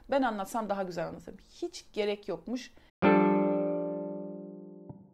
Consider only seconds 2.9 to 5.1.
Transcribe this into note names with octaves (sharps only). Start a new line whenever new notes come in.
F3 G3 D4 A4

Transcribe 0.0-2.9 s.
Ben anlatsam daha güzel anlatırım. Hiç gerek yokmuş.